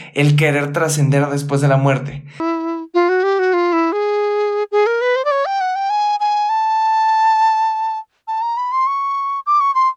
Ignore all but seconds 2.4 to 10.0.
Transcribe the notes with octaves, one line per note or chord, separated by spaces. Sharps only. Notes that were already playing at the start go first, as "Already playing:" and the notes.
Already playing: E4
F4
F#4
G4
F#4
F4
E4
G#4
G#4
A#4
B4
C5
D5
C#5
G5
F#5
G5
G#5
G#5
A5
A5
A#5
B5
C6
C#6
D6
C#6
C6